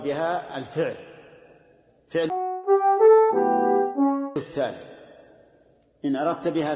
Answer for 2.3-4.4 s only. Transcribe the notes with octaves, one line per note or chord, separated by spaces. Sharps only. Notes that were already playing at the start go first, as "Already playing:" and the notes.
Already playing: F#4
G4
A4
A2 F#3 B3 G4
C#4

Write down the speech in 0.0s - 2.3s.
بها الفعل. فعل